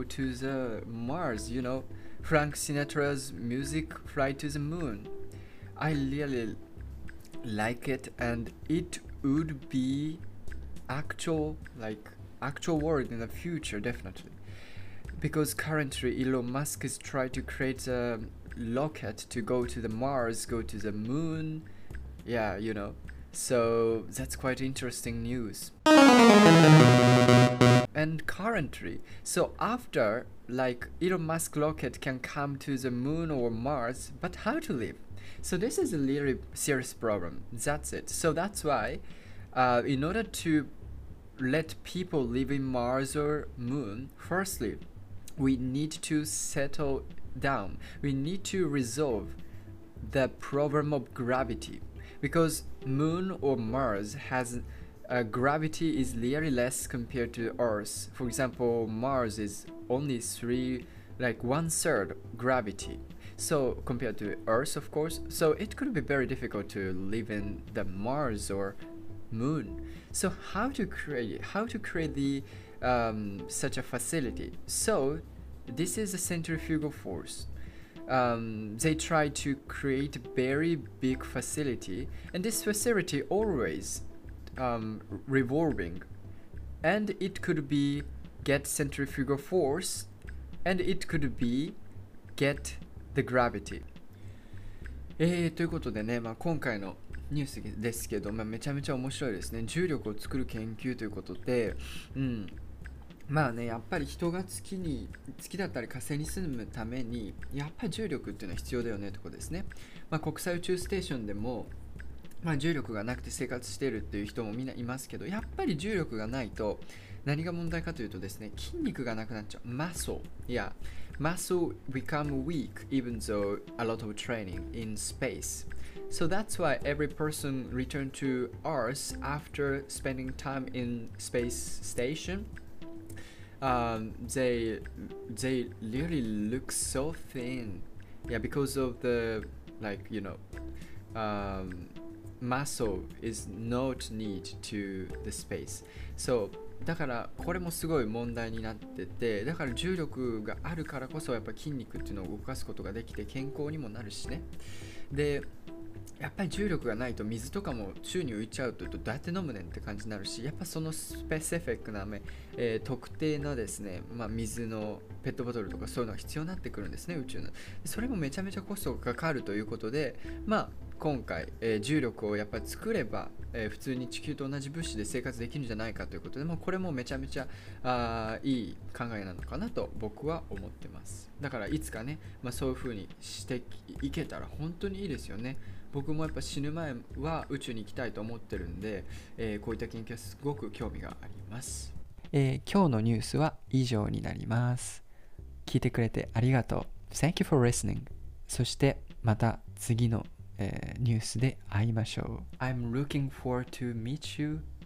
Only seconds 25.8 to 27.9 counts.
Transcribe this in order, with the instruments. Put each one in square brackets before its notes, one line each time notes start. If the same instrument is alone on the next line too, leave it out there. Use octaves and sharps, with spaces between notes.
[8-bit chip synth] D#4
C#4
B3
A#3
G#3
E3
D#3
B2
B2
B2